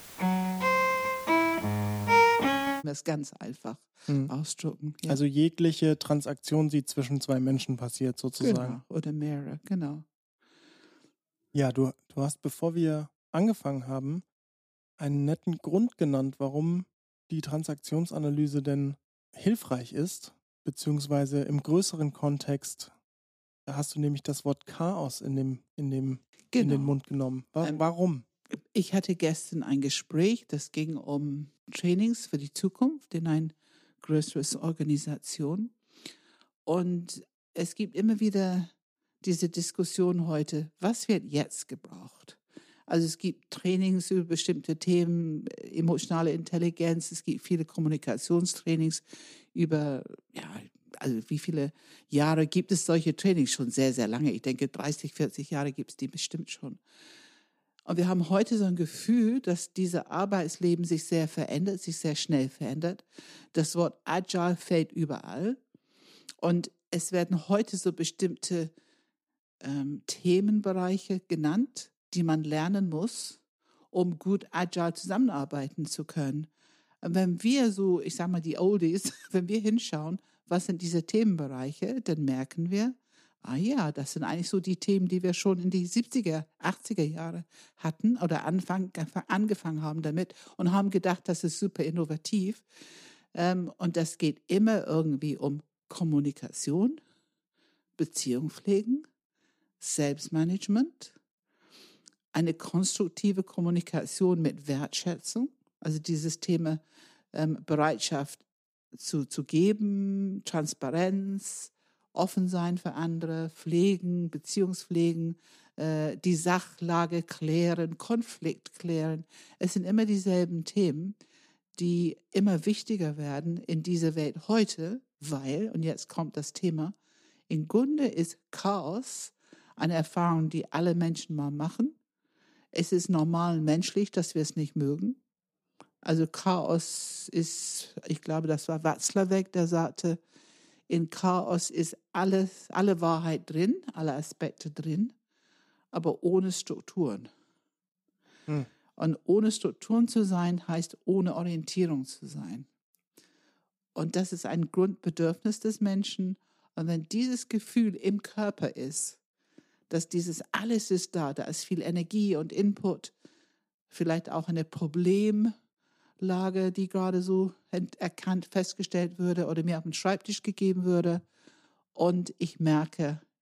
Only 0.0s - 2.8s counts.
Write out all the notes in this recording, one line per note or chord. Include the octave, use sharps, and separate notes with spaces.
F#3
C5
E4
G#2
A#4
C#4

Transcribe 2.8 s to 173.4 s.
wir es ganz einfach hm. ausdrucken. Ja. Also jegliche Transaktion, die zwischen zwei Menschen passiert, sozusagen. Genau, oder mehrere, genau. Ja, du, du hast, bevor wir angefangen haben, einen netten Grund genannt, warum die Transaktionsanalyse denn hilfreich ist, beziehungsweise im größeren Kontext da hast du nämlich das Wort Chaos in dem, in dem, genau. in den Mund genommen. Ähm, warum? Ich hatte gestern ein Gespräch, das ging um Trainings für die Zukunft in ein größeres Organisation. Und es gibt immer wieder diese Diskussion heute, was wird jetzt gebraucht? Also es gibt Trainings über bestimmte Themen, emotionale Intelligenz, es gibt viele Kommunikationstrainings über ja, also wie viele Jahre gibt es solche Trainings? Schon sehr, sehr lange. Ich denke, 30, 40 Jahre gibt es die bestimmt schon. Und wir haben heute so ein Gefühl, dass dieses Arbeitsleben sich sehr verändert, sich sehr schnell verändert. Das Wort Agile fällt überall. Und es werden heute so bestimmte ähm, Themenbereiche genannt, die man lernen muss, um gut agile zusammenarbeiten zu können. Und wenn wir so, ich sag mal die Oldies, wenn wir hinschauen, was sind diese Themenbereiche, dann merken wir, ah ja, das sind eigentlich so die Themen, die wir schon in die 70er, 80er Jahre hatten oder Anfang, angefangen haben damit und haben gedacht, das ist super innovativ. Ähm, und das geht immer irgendwie um Kommunikation, Beziehung pflegen, Selbstmanagement, eine konstruktive Kommunikation mit Wertschätzung, also dieses Thema ähm, Bereitschaft zu, zu geben, Transparenz, offen sein für andere, pflegen, Beziehungspflegen, äh, die Sachlage klären, Konflikt klären. Es sind immer dieselben Themen, die immer wichtiger werden in dieser Welt heute, weil, und jetzt kommt das Thema, im Grunde ist Chaos eine Erfahrung, die alle Menschen mal machen. Es ist normal menschlich, dass wir es nicht mögen. Also Chaos ist, ich glaube, das war Watzlawick, der sagte, in Chaos ist alles, alle Wahrheit drin, alle Aspekte drin, aber ohne Strukturen. Hm. Und ohne Strukturen zu sein, heißt ohne Orientierung zu sein. Und das ist ein Grundbedürfnis des Menschen. Und wenn dieses Gefühl im Körper ist, dass dieses alles ist da, da ist viel Energie und Input, vielleicht auch eine Problem, Lage, die gerade so erkannt, festgestellt würde oder mir auf den Schreibtisch gegeben würde. Und ich merke,